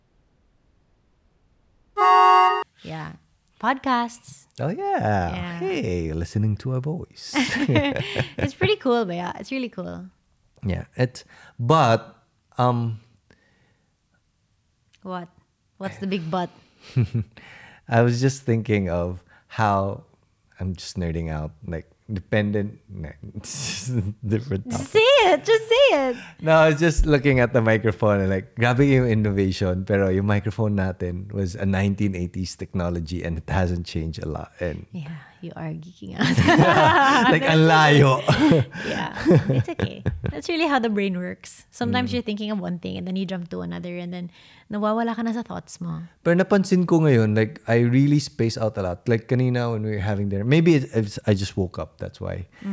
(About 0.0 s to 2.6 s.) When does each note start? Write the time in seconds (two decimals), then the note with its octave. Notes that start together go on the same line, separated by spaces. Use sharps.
1.97 G#4
2.00 F#4
2.03 A#5